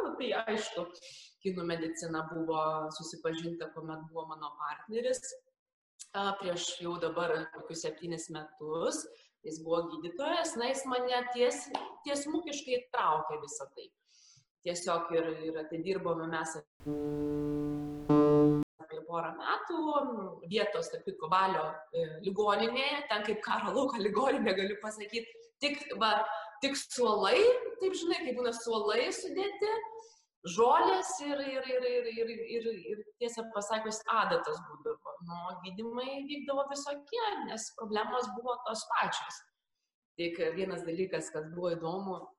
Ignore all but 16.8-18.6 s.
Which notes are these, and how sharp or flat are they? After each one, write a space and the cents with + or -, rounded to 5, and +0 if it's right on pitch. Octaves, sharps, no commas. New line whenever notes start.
D3 +0
D3 +15